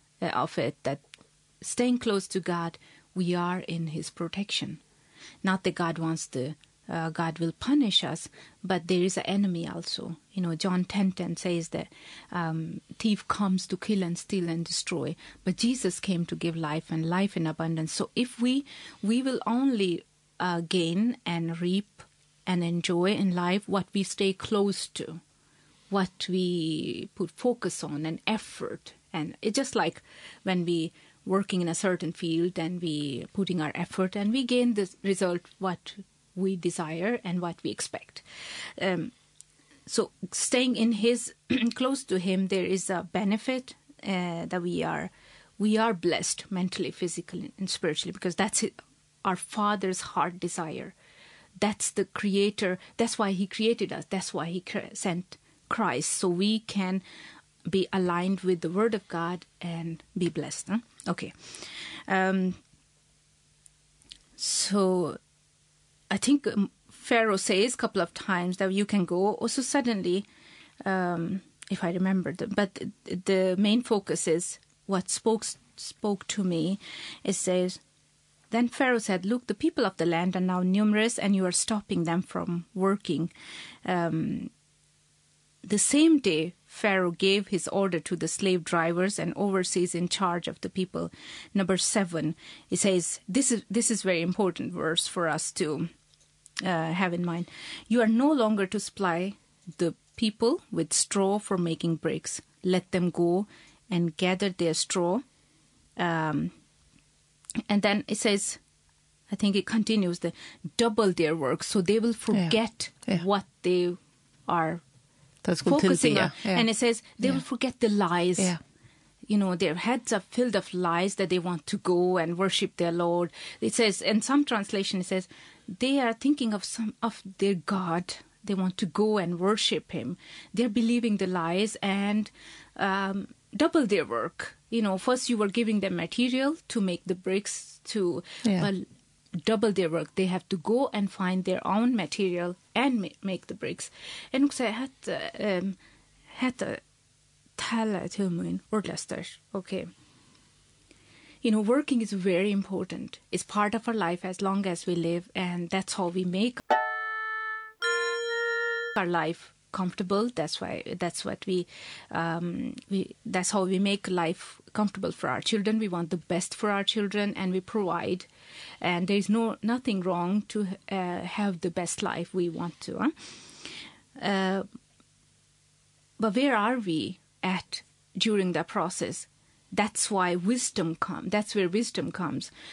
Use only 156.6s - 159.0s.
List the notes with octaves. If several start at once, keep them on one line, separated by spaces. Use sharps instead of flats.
A4 D#5 F#5 A5
F4 A#4 F6 A6
A#5